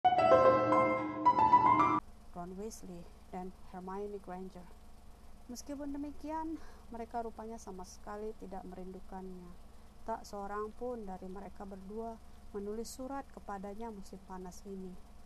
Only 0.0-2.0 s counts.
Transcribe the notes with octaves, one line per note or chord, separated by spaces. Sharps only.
F#5
E5
C5
C5
C6
B5
A5
B5
C6
D6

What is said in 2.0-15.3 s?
Ron Weasley dan Hermione Granger. Meskipun demikian, mereka rupanya sama sekali tidak merindukannya. Tak seorang pun dari mereka berdua menulis surat kepadanya musim panas ini.